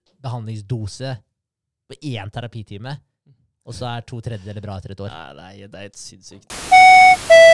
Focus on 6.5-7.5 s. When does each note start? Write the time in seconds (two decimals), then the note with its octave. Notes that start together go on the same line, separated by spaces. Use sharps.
6.72 F#5
7.30 E5